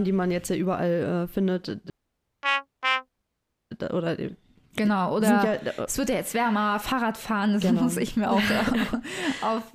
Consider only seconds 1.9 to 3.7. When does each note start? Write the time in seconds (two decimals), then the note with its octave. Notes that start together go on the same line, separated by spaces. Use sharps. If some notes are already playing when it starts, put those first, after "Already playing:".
2.44 C#4
2.84 C4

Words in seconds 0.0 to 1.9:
die man jetzt ja überall äh, findet